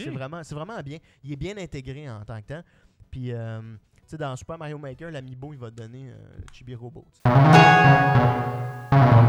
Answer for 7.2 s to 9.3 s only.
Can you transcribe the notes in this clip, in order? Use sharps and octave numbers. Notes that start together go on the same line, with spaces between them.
B2
C#3
D#3
E3 G#4 C#5 F#5
C#3
B2
C#3
B2
A#2